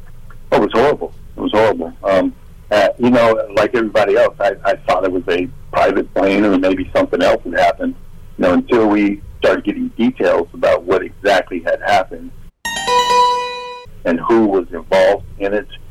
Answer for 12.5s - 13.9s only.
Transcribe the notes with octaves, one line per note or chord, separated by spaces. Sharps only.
A#5
G5
B4
B5
B4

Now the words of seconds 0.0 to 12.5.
Oh, it was horrible. It was horrible. Um, uh, you know, like everybody else, I, I thought it was a private plane or maybe something else had happened. You know, until we started getting details about what exactly had happened